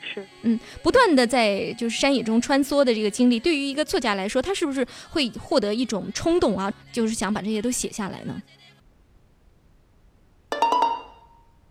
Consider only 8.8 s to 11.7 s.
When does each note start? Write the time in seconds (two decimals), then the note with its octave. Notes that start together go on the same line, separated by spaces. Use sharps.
10.52 D5
10.62 A#5
10.72 B5
10.82 A#5